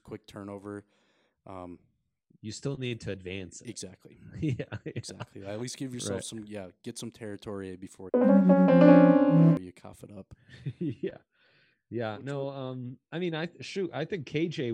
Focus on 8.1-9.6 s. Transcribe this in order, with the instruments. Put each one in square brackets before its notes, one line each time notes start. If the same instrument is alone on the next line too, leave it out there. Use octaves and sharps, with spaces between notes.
[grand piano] B3
[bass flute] G#3 [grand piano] C4
[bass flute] G3 [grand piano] C#4
[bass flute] F#3
[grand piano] C#4
[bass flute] F#3
[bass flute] F3 [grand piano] C4
[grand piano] D4
C#4
[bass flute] E3